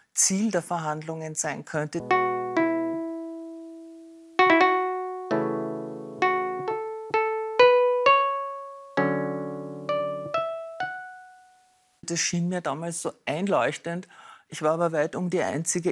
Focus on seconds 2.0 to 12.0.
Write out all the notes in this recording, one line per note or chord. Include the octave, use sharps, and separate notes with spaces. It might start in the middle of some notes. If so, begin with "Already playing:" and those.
Already playing: B2 G#3 B3
F#4
E4
F#4
E4
F#4
C#3 E3 A3 C#4 E4
F#4
A4
A4
B4
C#5
D3 F#3 C#4
D5
E5
F#5